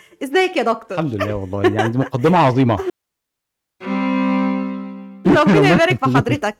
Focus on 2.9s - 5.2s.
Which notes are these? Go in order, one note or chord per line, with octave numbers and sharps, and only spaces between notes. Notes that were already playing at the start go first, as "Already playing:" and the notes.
G3 C4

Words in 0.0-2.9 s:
إزيك يا دكتور؟ الحمد لله والله يعني دي مقدمة عظيمة.